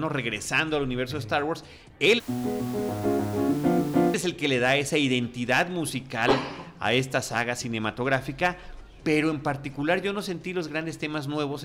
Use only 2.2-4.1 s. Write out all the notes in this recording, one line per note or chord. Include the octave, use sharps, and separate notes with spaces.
B2
G#3 B3
B2
G#3 B3
G#2
G#3 C#4 F4
G#2
G#3 C#4 F4
D3
F3 B3 D4 F4
D3
F3 B3 D4 F4